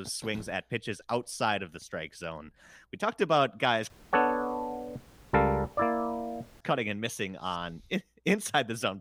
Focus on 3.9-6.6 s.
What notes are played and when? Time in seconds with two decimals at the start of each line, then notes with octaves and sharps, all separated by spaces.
4.13 B3 D4 A4 C#5 F#5
5.33 C#2 G3 A4 A#4 F5
5.77 A#3 E4 D5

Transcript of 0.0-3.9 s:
of swings at pitches outside of the strike zone? We talked about guys